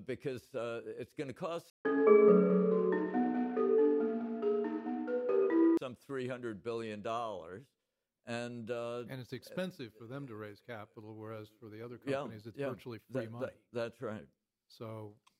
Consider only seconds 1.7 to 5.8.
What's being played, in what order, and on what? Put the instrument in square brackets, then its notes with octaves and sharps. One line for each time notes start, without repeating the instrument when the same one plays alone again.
[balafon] C#4 [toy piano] A4
[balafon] A3 [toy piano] G#4
[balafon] F#3 [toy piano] B4
[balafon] F#3 [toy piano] A4
[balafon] F#4
D#4
B3
B3
[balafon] G4 [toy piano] A4
[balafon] D4
A#3
A#3
G#4
D#4
B3
B4
[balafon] G4 [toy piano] A#4
[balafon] E4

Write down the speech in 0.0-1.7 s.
because uh, it's going to cost